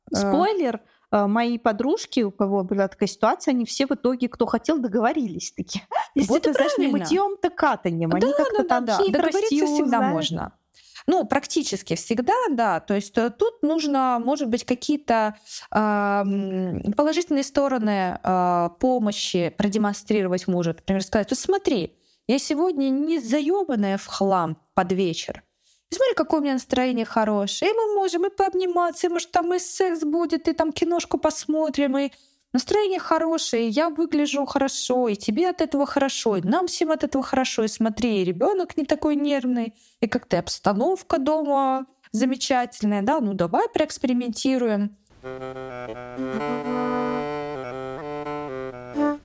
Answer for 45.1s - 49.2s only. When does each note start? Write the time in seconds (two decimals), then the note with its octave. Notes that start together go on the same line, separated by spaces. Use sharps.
45.24 C3
45.39 C3
45.54 C3
45.70 B2
45.87 A2
45.94 B2
46.17 C3 C4
46.32 A3
46.39 D3
46.47 B3
46.62 D3 B3
47.56 C3
47.64 B2
47.72 C3
47.98 E3
48.02 D3
48.25 D3
48.49 C3
48.72 B2
48.94 A2 D4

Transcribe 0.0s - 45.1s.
Э, спойлер, э, мои подружки, у кого была такая ситуация, они все в итоге, кто хотел, договорились таки. Если вот ты, знаешь, не мытьем, то катанием. Да, они как-то да, там да, да. Договориться всегда знаешь. можно. Ну, практически всегда, да. То есть э, тут нужно, может быть, какие-то э, положительные стороны э, помощи продемонстрировать мужу. Например, сказать, "Ты смотри, я сегодня не заебанная в хлам под вечер. Смотри, какое у меня настроение хорошее. И мы можем и пообниматься, и может там и секс будет, и там киношку посмотрим, и настроение хорошее, я выгляжу хорошо, и тебе от этого хорошо, и нам всем от этого хорошо, и смотри, ребенок не такой нервный, и как-то обстановка дома замечательная, да, ну давай проэкспериментируем.